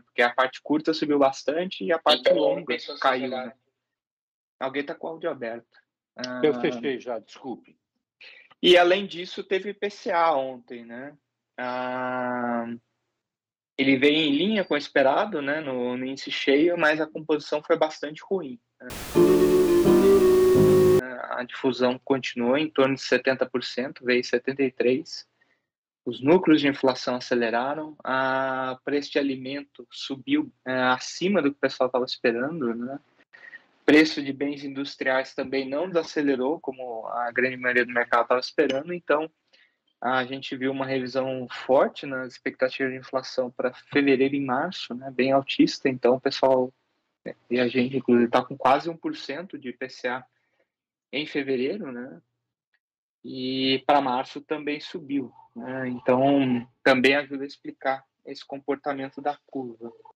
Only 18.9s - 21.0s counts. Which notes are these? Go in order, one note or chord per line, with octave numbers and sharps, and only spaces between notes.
F3 A3 D4 F4
F#4
F#4
F#4
F4
G3 B3 D#4 F4
G4
F#4
G#2 D#3 G3 C4 D#4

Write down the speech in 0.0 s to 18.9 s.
Porque a parte curta subiu bastante e a parte então, longa caiu. Né? Alguém está com o áudio aberto. Eu ah, fechei já, desculpe. E além disso, teve IPCA ontem, né? Ah, ele veio em linha com o esperado, né? No, no índice cheio, mas a composição foi bastante ruim.